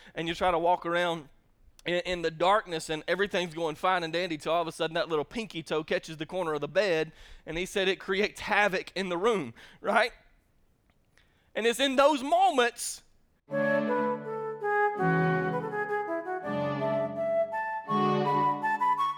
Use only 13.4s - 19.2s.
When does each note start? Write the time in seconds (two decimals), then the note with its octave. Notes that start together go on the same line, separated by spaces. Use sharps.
13.51 D3 A3 D4 C#5
13.87 B4
14.24 A4
14.61 G#4
14.97 E2 C#3 E3 G#3 C#4 F#4
15.52 B4
15.61 A4
15.70 G#4
15.88 G#4
16.07 E4
16.25 F#4
16.43 F#2 C#3 G#3 D4 D5
16.80 E5
17.16 E5
17.52 A5
17.88 D3 G#3 D4 F#4 C#6
18.25 B5
18.62 A5
18.80 B5
18.98 C#6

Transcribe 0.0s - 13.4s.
and you try to walk around in, in the darkness and everything's going fine and dandy, till all of a sudden that little pinky toe catches the corner of the bed, and he said it creates havoc in the room, right? And it's in those moments